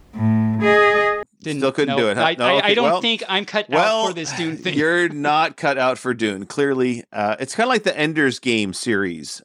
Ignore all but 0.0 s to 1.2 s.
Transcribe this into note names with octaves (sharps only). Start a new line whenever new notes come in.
A2
G#4 D#5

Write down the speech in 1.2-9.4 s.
Didn't, Still couldn't no, do it, huh? I, No, okay, I don't well- think I'm cut well, out for this Dune thing. You're not cut out for Dune. Clearly, uh, it's kind of like the Ender's Game series.